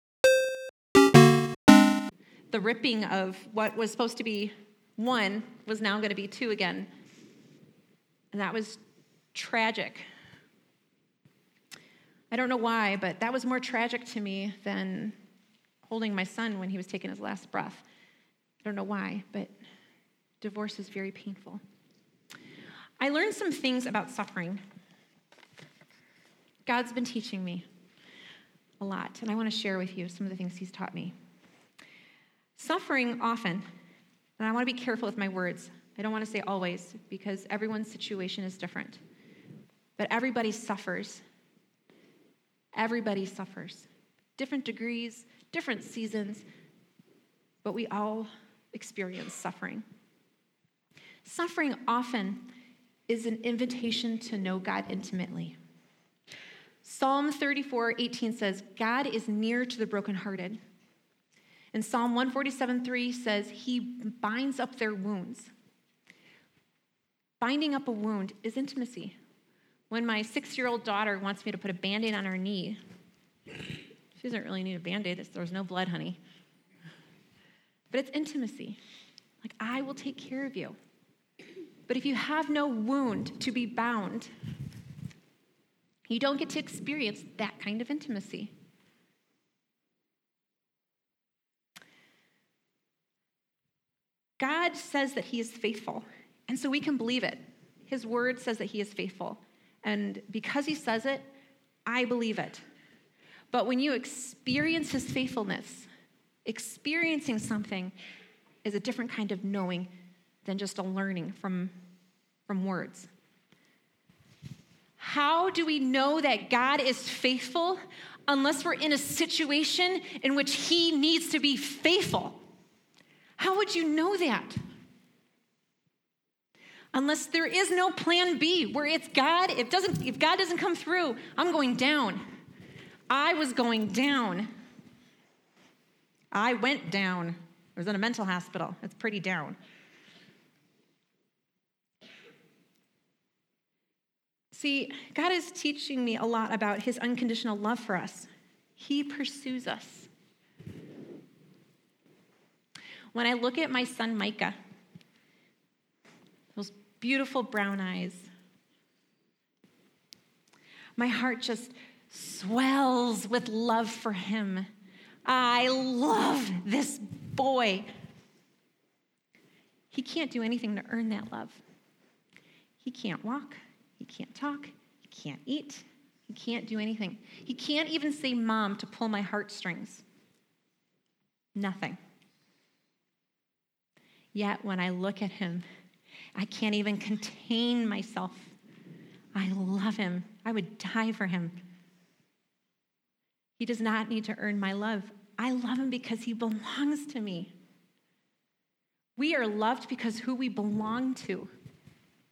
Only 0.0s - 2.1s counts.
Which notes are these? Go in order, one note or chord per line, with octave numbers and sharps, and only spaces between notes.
C5
C#4 G4
D3 A#3 F#4
G#3 C4 D4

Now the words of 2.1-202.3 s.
the ripping of what was supposed to be one was now going to be two again. And that was tragic. I don't know why, but that was more tragic to me than holding my son when he was taking his last breath. I don't know why, but divorce is very painful. I learned some things about suffering. God's been teaching me a lot, and I want to share with you some of the things He's taught me. Suffering often, and I want to be careful with my words. I don't want to say always, because everyone's situation is different. But everybody suffers. Everybody suffers. Different degrees, different seasons, but we all experience suffering. Suffering often is an invitation to know God intimately. Psalm 34 18 says, God is near to the brokenhearted. And Psalm 147 3 says, He binds up their wounds. Binding up a wound is intimacy. When my six year old daughter wants me to put a band aid on her knee, she doesn't really need a band aid, there's no blood, honey. But it's intimacy. Like, I will take care of you. But if you have no wound to be bound, you don't get to experience that kind of intimacy. God says that He is faithful, and so we can believe it. His word says that He is faithful. And because He says it, I believe it. But when you experience His faithfulness, experiencing something is a different kind of knowing than just a learning from, from words. How do we know that God is faithful unless we're in a situation in which He needs to be faithful? How would you know that? Unless there is no plan B where it's God, if, doesn't, if God doesn't come through, I'm going down. I was going down. I went down. I was in a mental hospital. It's pretty down. See, God is teaching me a lot about his unconditional love for us. He pursues us. When I look at my son Micah, those beautiful brown eyes, my heart just swells with love for him. I love this boy. He can't do anything to earn that love. He can't walk, he can't talk, he can't eat, he can't do anything. He can't even say mom to pull my heartstrings. Nothing. Yet when I look at him, I can't even contain myself. I love him. I would die for him. He does not need to earn my love. I love him because he belongs to me. We are loved because who we belong to.